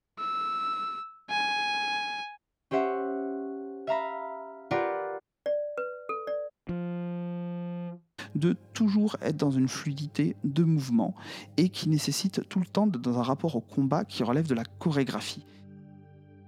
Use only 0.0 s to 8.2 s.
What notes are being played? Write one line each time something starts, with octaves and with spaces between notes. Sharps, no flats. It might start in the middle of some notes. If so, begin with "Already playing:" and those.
E6
G#5
C#4 G4 C5 E5 F#5
E5 F5 A#5 B5
F4 G4 A#4 B4 D5 F#5
D5
B4
A4
D5
F3